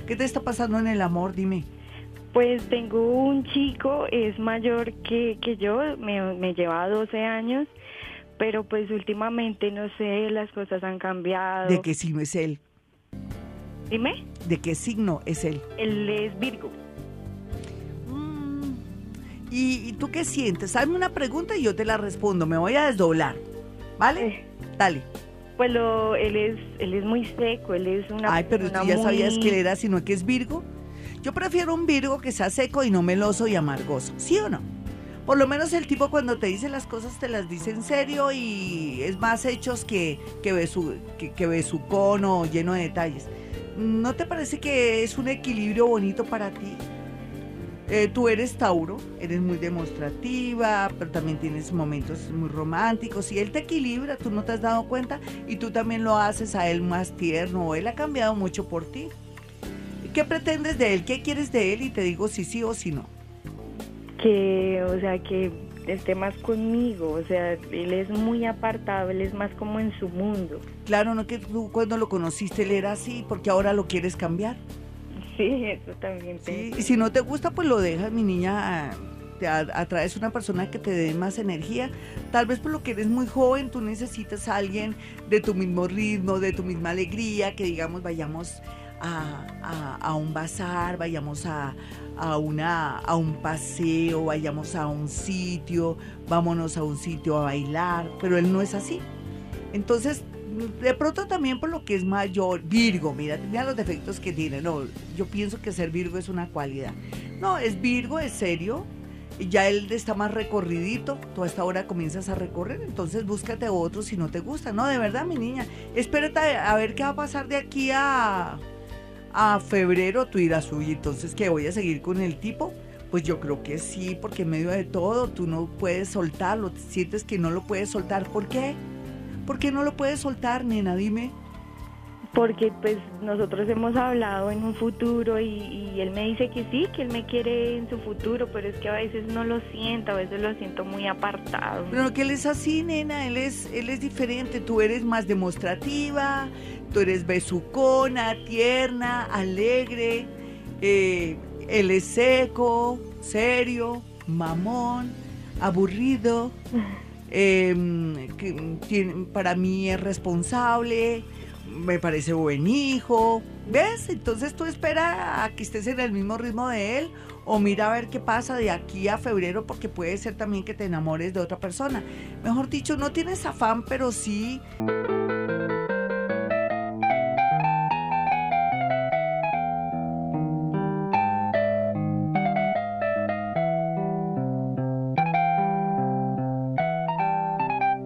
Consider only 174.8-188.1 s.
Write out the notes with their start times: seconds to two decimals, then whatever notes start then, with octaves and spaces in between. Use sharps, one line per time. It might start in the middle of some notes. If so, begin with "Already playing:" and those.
Already playing: A2
174.88 A4 B4
175.04 A#4
175.08 A2 G4 A4
175.29 A4 B4
175.48 E3 A#4 C5
175.60 C5
175.69 A4 B4
175.89 G3 A#4 C5
176.10 A#4 C5
176.29 A2 B4 C#5
176.50 D5 E5
176.70 A2 D#5 F5
177.03 G5
177.10 C3 E5 F#5
177.37 F5 G5
177.51 D#3
177.60 G#5
177.64 G5 A5
177.91 E2 G#5 A#5
178.11 G5 A5
178.27 G5
178.31 E2 F#5 G#5
178.51 F5 G5
178.72 C3 F#5
178.81 F5
178.90 E5 F#5
179.12 D#3 E5 F#5
179.43 G#5
179.53 E2 F5 G5
179.92 E2
180.34 D#3
180.74 G3
181.13 G#2 G5 A5
181.54 G#2 D5 E5
181.95 D#3
182.35 G3 F#5
182.45 F5
182.56 E5 F#5
182.75 G#2 D#5 F5
183.01 D5 E5
183.16 G#2
183.29 D#5 F5
183.55 E3 E5 F#5
183.97 G3
184.37 C3
184.77 C3
185.18 E3 G5
185.26 G#5
185.34 F5 G5
185.58 G3
185.98 C3
186.38 C3
186.78 E3 E5 F#5
187.08 A#5
187.18 G3 G5 A5
187.59 C3 A5
187.70 G#5
187.81 G5